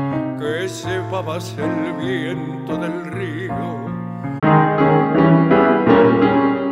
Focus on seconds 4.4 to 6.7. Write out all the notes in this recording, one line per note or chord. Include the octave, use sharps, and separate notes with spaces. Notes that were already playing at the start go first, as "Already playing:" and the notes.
D#3 G#3 D#4 G#4
D#3 A#3 C#4 G#4
E3 G3 C#4
G3 B3 E4 G#4
A#2 G3 A#3 C#4
G3 C#4 G#4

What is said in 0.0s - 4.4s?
que se va el viento del río